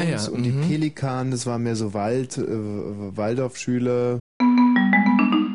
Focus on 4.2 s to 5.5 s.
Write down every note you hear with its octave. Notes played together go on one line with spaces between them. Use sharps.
B3
B3
G3
G#3
B3
D4
D#4